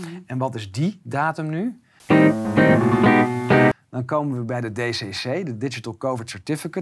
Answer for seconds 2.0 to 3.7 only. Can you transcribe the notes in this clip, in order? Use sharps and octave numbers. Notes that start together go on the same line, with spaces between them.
A2 D#3 G3 C4 D#4
A2
G#2
A2 D#3 G3 C4 D#4
A#2
B2
B2
G#3 B3 D#4 G4
C3 G#3 B3 D#4 G4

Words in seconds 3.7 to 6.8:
Dan komen we bij de DCC, de Digital COVID Certificate.